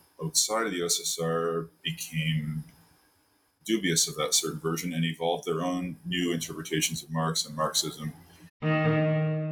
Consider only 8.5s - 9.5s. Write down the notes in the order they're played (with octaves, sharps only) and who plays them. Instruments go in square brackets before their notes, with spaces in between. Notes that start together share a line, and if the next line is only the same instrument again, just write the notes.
[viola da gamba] D#3